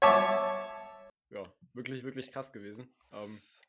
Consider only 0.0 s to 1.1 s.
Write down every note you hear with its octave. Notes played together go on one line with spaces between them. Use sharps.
C#5 E5 A5 D6